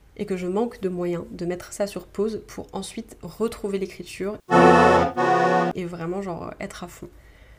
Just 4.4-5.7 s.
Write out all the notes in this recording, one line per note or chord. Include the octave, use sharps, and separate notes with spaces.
F2 C#3 F3 B3 F#4 A4
C#3 F3 B3 F#4